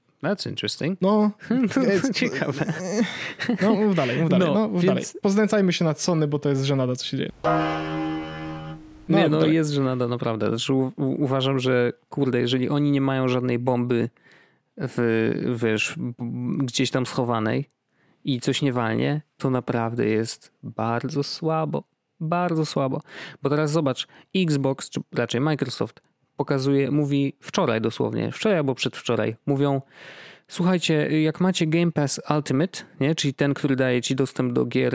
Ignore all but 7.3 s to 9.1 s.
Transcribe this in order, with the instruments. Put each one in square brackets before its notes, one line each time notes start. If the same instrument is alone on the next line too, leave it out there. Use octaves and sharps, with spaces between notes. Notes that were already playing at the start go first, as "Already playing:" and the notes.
[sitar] D#2 [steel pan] B4 D#5 F5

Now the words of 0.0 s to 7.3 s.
that's interesting. No, to jest ciekawe. No, mów dalej, mów dalej. No, no mów więc... dalej. Poznęcajmy się nad Sony, bo to jest żenada, co się dzieje.